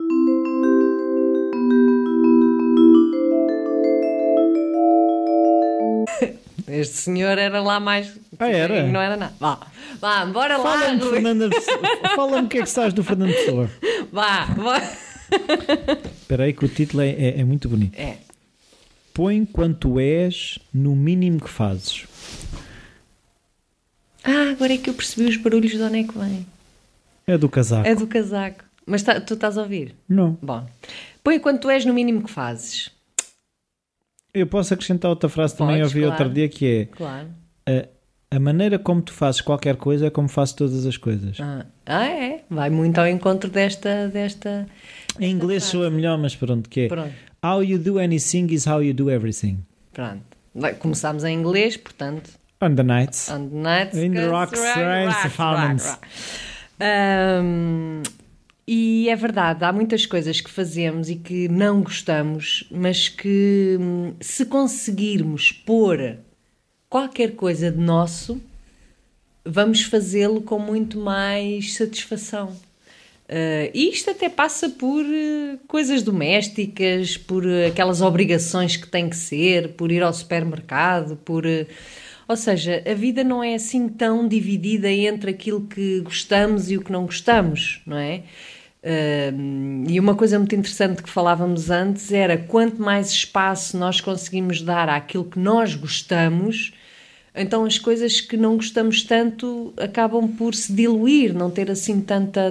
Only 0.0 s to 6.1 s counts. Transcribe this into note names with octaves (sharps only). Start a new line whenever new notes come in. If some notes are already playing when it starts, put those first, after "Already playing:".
Already playing: E4
C4
C5
C4
G4
C4
C5
C4
G4
B3
G4
B3
E4
B3
G4
B3
E4
D4
C5
E5
A4
D4
C5
E5
A4
E4
D5
F5
A4
E4
D5
F5
A4
A3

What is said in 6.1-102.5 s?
este senhor era lá mais. Ah, era? Não era nada. Vá, vá, bora lá, Fala-me. Fernanda. Fala-me o que é que sabes do Fernando Pessoa. Vá, vá. Espera aí que o título é, é- é muito bonito. É. Põe quanto és no mínimo que fazes. Ah, agora é que eu percebi os barulhos de onde é que vem. É do casaco. É do casaco. Mas tá- tu estás a ouvir? Não. Bom. Põe quanto és no mínimo que fazes. Eu posso acrescentar outra frase também Podes, ouvi outro claro. dia que é Claro. a, a maneira como tu fazes qualquer coisa é como faço todas as coisas. Ah, ah, é? Vai muito ao encontro desta. desta... Em inglês soa melhor, mas pronto, que é Pronto. How you do anything is how you do everything. Pronto. Começámos em inglês, portanto. On the nights. On the nights, In the rocks, rains, right, right, right. Ahm, e é verdade, há muitas coisas que fazemos e que não gostamos, mas que hum, se conseguirmos pôr qualquer coisa de nosso, vamos fazê-lo com muito mais satisfação. Uh, isto até passa por uh, coisas domésticas, por uh, aquelas obrigações que tem que ser, por ir ao supermercado, por. Ou seja, a vida não é assim tão dividida entre aquilo que gostamos e o que não gostamos, não é? Uh, e uma coisa muito interessante que falávamos antes era quanto mais espaço nós conseguimos dar àquilo que nós gostamos, então as coisas que não gostamos tanto acabam por se diluir, não ter assim tanta,